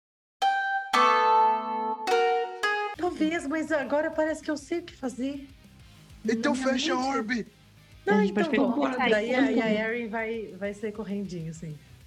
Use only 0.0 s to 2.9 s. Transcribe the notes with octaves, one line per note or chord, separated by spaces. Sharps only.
G5
A3 B3 A4 D6
F#4 A#4
G#4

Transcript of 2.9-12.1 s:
Talvez, mas agora parece que eu sei o que fazer. Então fecha a orbe! Não, a então bom. Daí a, a Erin vai, vai ser correndinho, assim.